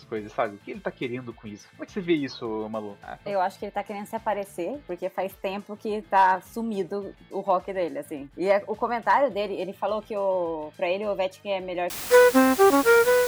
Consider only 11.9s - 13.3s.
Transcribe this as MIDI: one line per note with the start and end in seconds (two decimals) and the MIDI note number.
12.11 12.28 71
12.34 12.53 60
12.58 12.69 67
12.71 12.80 61
12.85 13.04 70
13.05 13.23 71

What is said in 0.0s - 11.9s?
coisas, sabe? O que ele tá querendo com isso? Como é que você vê isso, Malu? Eu acho que ele tá querendo se aparecer, porque faz tempo que tá sumido o rock dele, assim. E é, o comentário dele, ele falou que o, pra ele o Ovechkin é melhor